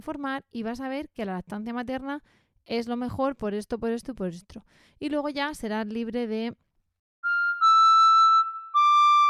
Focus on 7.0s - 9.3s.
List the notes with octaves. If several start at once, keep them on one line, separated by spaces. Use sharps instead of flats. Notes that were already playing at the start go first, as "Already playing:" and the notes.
F6
E6
D6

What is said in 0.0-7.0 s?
informar y vas a ver que la lactancia materna es lo mejor por esto, por esto y por esto. Y luego ya serás libre de